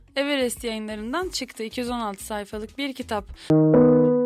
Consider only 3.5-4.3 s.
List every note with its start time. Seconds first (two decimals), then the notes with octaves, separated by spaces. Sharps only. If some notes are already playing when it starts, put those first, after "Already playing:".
Already playing: D#3
3.74 B3